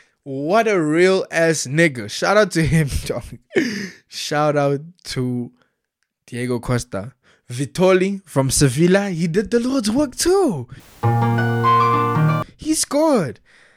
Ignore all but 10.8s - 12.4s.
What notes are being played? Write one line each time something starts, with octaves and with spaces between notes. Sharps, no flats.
A#2
A#3
F#5
C6
D6
D4
D#3
D5